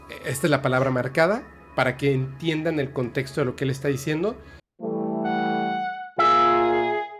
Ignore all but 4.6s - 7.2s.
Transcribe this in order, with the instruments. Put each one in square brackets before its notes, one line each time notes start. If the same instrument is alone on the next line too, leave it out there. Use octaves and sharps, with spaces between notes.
[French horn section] E3 G3 A3
[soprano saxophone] F#5
[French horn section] A#2 F4 [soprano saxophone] G#4 [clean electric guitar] E5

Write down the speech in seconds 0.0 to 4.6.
Esta es la palabra marcada para que entiendan el contexto de lo que él está diciendo,